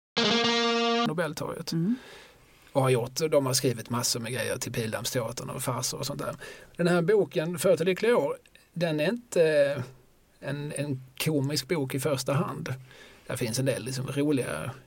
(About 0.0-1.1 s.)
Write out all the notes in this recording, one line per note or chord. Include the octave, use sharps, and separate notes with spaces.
A#3
G#3
A#3
A#3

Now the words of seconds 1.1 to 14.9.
Nobeltorget. Mm. Och har gjort, de har skrivit massor med grejer till Pildammsteatern och farser och sånt där. Den här boken, För till lyckliga år, den är inte en, en komisk bok i första hand. Där finns en del liksom roliga